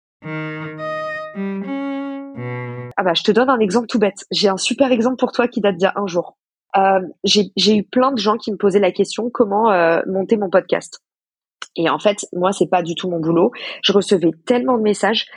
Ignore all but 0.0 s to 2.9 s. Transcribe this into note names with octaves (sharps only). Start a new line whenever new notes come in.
D#3
D#5
G3
C#4
B2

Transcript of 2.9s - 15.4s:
ah bah je te donne un exemple tout bête. J'ai un super exemple pour toi qui date d'il y a un jour. Euh, j'ai eu plein de gens qui me posaient la question comment euh, monter mon podcast. Et en fait, moi, c'est pas du tout mon boulot. Je recevais tellement de messages.